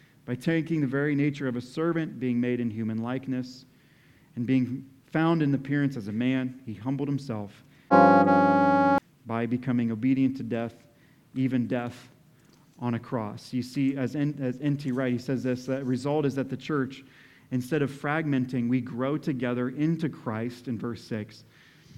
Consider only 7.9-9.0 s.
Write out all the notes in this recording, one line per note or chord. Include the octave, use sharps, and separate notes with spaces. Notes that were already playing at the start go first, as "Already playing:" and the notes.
Already playing: G2 F3 C#4
C#4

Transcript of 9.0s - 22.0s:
by becoming obedient to death, even death on a cross. You see, as, N, as N.T. Wright, he says this the result is that the church, instead of fragmenting, we grow together into Christ in verse 6.